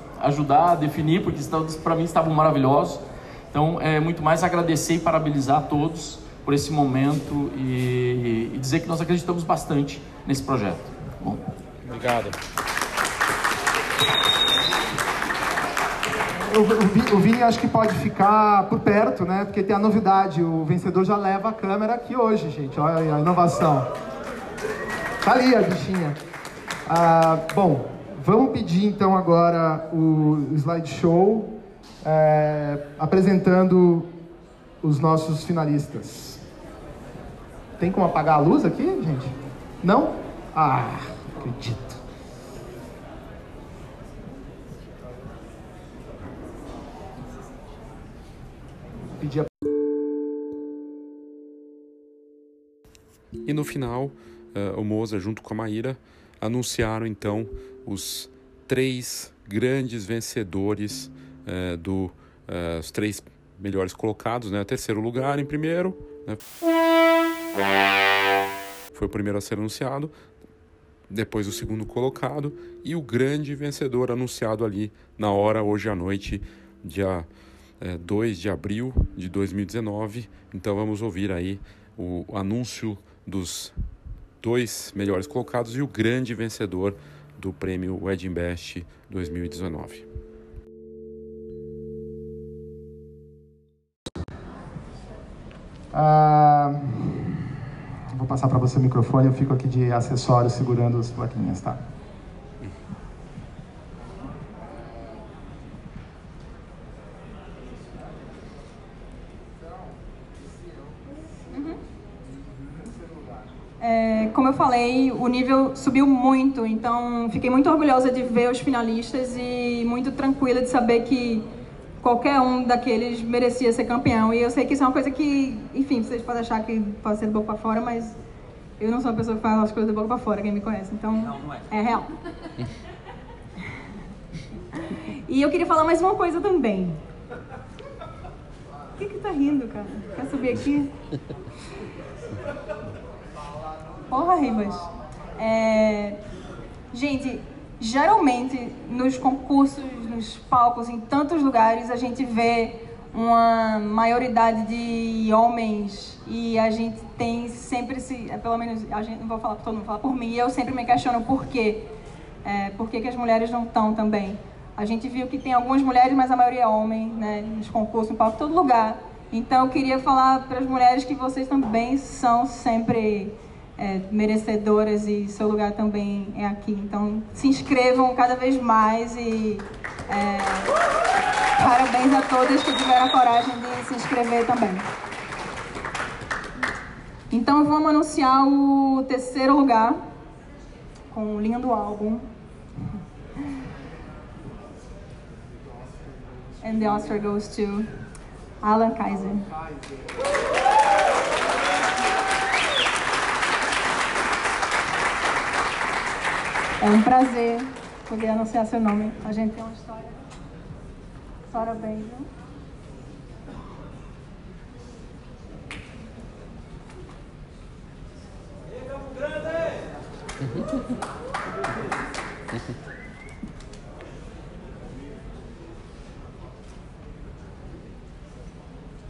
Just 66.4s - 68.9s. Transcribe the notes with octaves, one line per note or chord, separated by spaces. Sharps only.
E4
G2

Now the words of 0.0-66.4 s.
ajudar a definir, porque para mim estavam maravilhosos. Então é muito mais agradecer e parabenizar a todos por esse momento e, e dizer que nós acreditamos bastante nesse projeto. Bom. Obrigado. O, o, Vini acho que pode ficar por perto, né? Porque tem a novidade, o vencedor já leva a câmera aqui hoje, gente. Olha a inovação. Tá ali a bichinha. Ah, bom, vamos pedir então agora o slideshow é, apresentando os nossos finalistas. Tem como apagar a luz aqui, gente? Não? Ah, acredito. E no final, uh, o Moza, junto com a Maíra, anunciaram então os três grandes vencedores uh, do uh, os três melhores colocados, né? Terceiro lugar em primeiro, né?